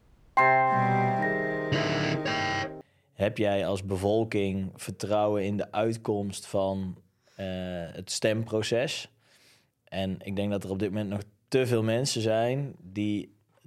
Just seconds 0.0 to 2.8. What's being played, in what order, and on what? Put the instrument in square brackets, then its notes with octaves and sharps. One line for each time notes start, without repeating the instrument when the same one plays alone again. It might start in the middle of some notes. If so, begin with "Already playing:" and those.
[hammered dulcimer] C3 C6 [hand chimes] G5
[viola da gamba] B2 G3
[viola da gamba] D#3 [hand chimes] G#4 A#6
[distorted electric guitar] D3 E4
C#5 G5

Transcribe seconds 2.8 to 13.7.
heb jij als bevolking vertrouwen in de uitkomst van eh, het stemproces? En ik denk dat er op dit moment nog te veel mensen zijn die